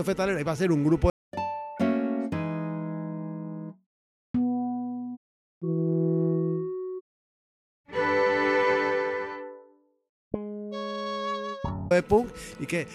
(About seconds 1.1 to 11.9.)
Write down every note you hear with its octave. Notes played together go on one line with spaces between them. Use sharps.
D5 A5
A3 A#3 C#4 F#4 E5
E3 G#3 D#4
B3
E3 F#4
D4 G4 A4 B4
G#3
C#5
D1 F#2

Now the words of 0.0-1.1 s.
fetal iba a ser un grupo